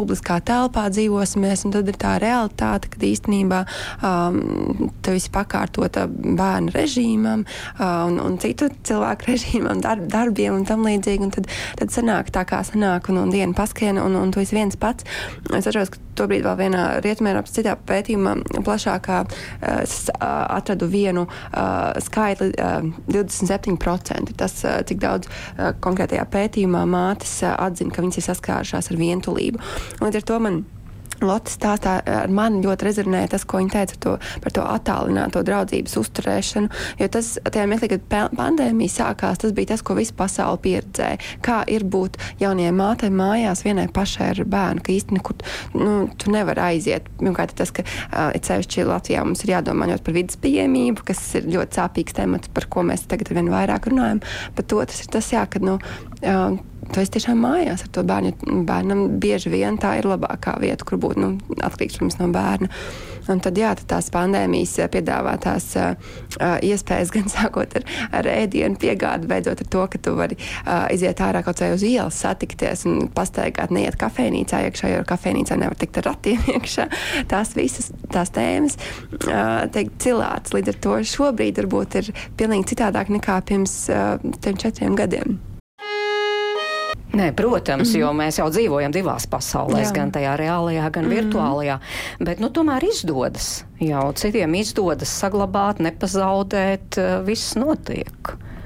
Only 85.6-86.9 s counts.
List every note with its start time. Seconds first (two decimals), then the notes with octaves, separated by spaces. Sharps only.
85.81 G#4
86.57 D#5